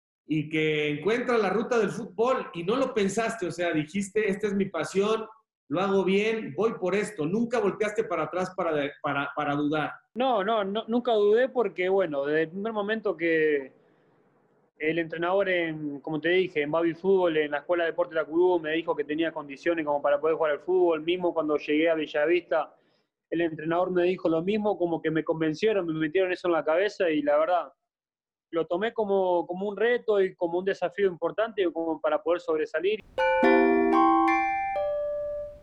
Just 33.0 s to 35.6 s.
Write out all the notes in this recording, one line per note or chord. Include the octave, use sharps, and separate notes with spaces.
C5 A5 F#6 D7
B3 E4 G4 F5 A6 D7
E4 G5 C6 C#6
G5 A6 C7 D7
D5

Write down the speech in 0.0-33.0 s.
y que encuentra la ruta del fútbol y no lo pensaste, o sea, dijiste, esta es mi pasión, lo hago bien, voy por esto. Nunca volteaste para atrás para, para, dudar. No, no, no, nunca dudé porque, bueno, desde el primer momento que el entrenador, en, como te dije, en Baby Fútbol, en la Escuela de Deporte de la Curú, me dijo que tenía condiciones como para poder jugar al fútbol. Mismo cuando llegué a Bellavista, el entrenador me dijo lo mismo, como que me convencieron, me metieron eso en la cabeza y la verdad, lo tomé como, como un reto y como un desafío importante como para poder sobresalir